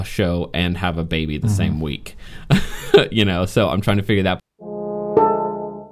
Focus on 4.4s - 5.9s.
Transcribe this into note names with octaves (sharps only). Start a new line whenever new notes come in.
D2 F3 G#3
A4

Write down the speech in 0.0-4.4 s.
show and have a baby the same week. you know, so I'm trying to figure that